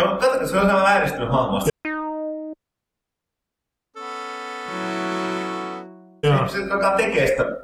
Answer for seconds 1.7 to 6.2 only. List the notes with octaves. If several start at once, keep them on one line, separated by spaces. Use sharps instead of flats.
D#4
B3 C#4 A4
F#3 E4 F#4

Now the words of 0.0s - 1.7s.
Joo, katsotaan, se on sellainen vääristynyt hahmosta.